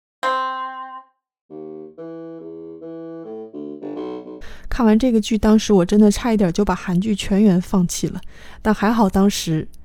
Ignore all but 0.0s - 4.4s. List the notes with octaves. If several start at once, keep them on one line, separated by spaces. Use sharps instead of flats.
C4
D#2
E3
E2
E3
A2
D2
G1
B1
B1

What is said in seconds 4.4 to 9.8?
看完这个剧，当时我真的差一点就把韩剧全员放弃了。但还好当时